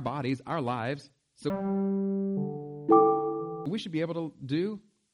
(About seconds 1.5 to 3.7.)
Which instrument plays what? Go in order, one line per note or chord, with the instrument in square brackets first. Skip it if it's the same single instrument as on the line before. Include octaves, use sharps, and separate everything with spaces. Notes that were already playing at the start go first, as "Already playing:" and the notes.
Already playing: [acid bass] G3
D3
[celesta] E4 A4 G5 D6
[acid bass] E3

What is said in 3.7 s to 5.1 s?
we should be able to do